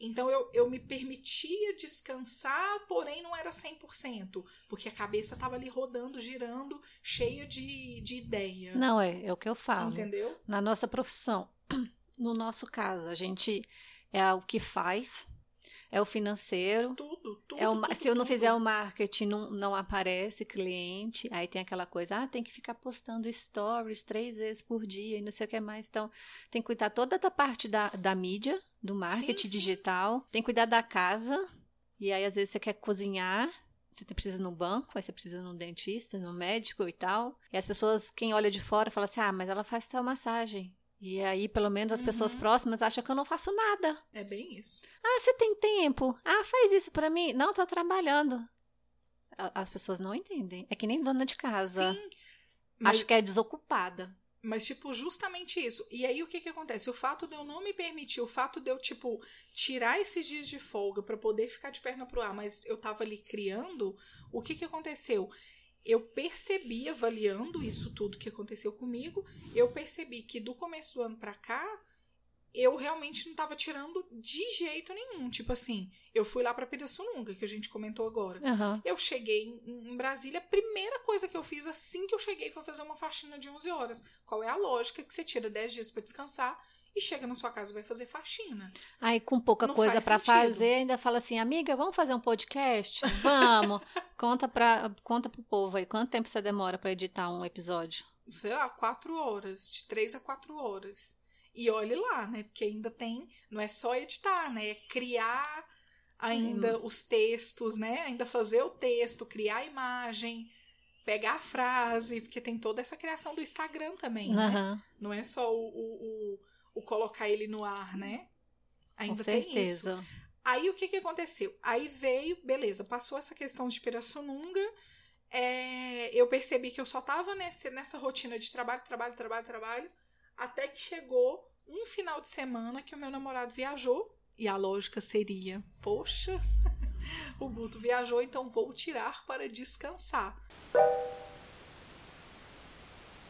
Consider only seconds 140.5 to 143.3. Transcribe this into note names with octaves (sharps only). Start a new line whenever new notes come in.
B4 D5 D#5 G5